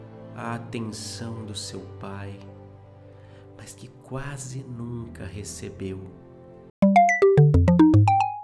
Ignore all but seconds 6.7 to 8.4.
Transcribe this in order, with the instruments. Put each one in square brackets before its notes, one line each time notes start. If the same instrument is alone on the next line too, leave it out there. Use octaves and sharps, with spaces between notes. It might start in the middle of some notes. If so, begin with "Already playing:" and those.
[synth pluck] G3
F5
B6
G4
D3
F2
F3
D#4
G#2
G5
G#5